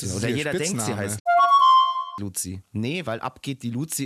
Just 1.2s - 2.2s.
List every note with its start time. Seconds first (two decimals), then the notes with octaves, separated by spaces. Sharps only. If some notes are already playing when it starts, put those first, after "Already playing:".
1.27 F5
1.38 C#6
1.49 C#6
1.60 C6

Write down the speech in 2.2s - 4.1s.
Luzi. Nee, weil ab geht die Luzi